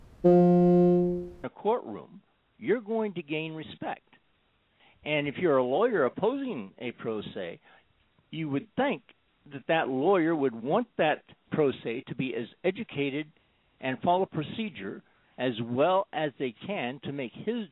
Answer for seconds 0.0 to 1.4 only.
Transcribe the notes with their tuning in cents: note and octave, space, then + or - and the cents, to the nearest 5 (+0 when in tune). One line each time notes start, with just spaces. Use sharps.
F3 +20